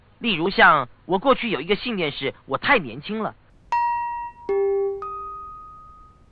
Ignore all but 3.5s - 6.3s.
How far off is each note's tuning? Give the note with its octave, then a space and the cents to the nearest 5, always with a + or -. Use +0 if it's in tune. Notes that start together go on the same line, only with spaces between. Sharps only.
A#5 +35
G4 +15
D#6 +5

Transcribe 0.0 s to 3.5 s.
例如像我过去有一个信念是我太年轻了，